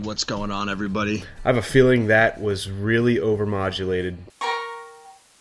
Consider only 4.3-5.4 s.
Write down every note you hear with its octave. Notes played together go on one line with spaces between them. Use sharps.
A#4 G5 A#5 C#6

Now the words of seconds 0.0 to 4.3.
What's going on, everybody? I have a feeling that was really overmodulated.